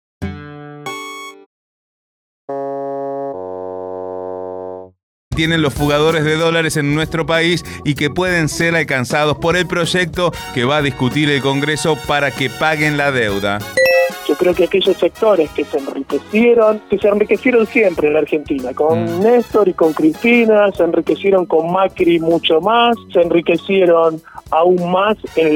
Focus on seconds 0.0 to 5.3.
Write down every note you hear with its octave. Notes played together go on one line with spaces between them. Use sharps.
F2 D3 G3 C#7
G3 D4 G4 C#6
C#3
F#2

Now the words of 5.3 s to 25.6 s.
tienen los fugadores de dólares en nuestro país y que pueden ser alcanzados por el proyecto que va a discutir el Congreso para que paguen la deuda. Yo creo que aquellos sectores que se enriquecieron, que se enriquecieron siempre en la Argentina, con mm. Néstor y con Cristina, se enriquecieron con Macri mucho más, se enriquecieron aún más en